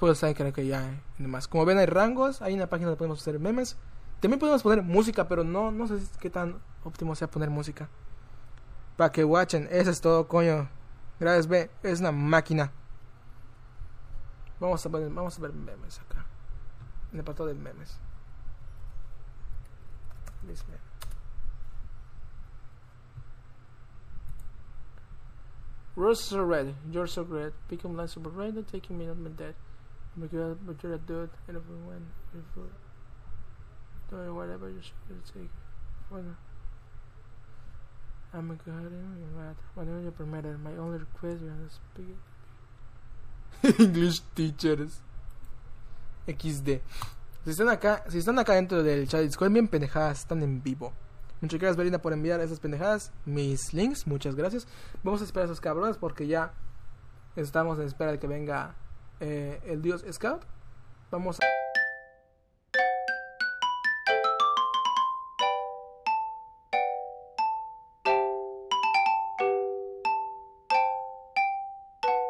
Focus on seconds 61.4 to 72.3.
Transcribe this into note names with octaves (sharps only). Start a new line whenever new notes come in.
C5 E5 G5 G6
A6
C5 F#5 A6
G6
F#6
B5
A6
A4 C5 E5 G5 G6
E6
D6
C6
C6
B5
C6
B4 D5 G5 B5
A5
B4 D5 F#5 G5
A5
G4 C5 E5 G5 A5
B5
A5
G5
A5
G4 B4 F#5
A5
C5 G5 A5
G5
B4 F#5 A5